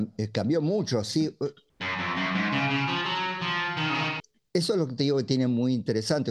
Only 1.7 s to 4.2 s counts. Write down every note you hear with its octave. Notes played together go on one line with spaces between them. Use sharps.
F#2
F2
F#2
G#2
C#3
C#3
F3
F#3
F3
D#3
C#3
D#3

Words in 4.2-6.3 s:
eso es lo que te digo que tiene muy interesante.